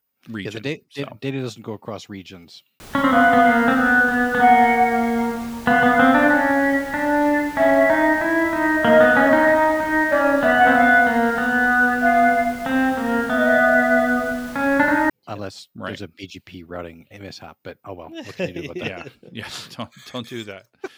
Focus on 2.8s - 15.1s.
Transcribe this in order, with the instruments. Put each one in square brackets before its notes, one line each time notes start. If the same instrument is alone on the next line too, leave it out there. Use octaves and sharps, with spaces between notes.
[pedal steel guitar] C#4
C4
[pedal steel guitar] B3 [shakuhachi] F5
[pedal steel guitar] B3
A#3
C4
B3
B3
B3
[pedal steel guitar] A#3 [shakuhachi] F#5
[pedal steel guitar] B3 [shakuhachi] F5
[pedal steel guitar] B3
C4
D4
C#4
D4
[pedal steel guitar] C#4 [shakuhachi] E5
[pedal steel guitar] D#4
E4
D#4
[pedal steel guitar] A#3 [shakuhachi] D#5
[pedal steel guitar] B3
C#4
D#4
D#4
D#4
[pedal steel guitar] C#4 [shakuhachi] D5
[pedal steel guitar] B3 [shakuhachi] E5
[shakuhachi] F#5
[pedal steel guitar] C4
[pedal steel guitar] B3 [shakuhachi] F5
[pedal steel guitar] A#3
B3
[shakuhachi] F5
[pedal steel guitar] C4
A#3
[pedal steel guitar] B3 [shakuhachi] E5
[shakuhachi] D#5
E5
[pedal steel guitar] C#4
D4
D#4